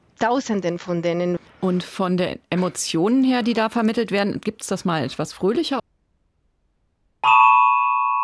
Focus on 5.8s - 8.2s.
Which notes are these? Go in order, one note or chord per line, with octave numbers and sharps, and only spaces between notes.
A5 B5 C#6 D#6 D#7 E7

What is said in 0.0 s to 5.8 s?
Tausenden von denen. Und von den Emotionen her, die da vermittelt werden, gibt es das mal etwas fröhlicher,